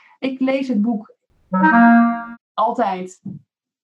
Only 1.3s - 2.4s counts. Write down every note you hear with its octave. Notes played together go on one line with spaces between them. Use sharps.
F#3
D#4
A#3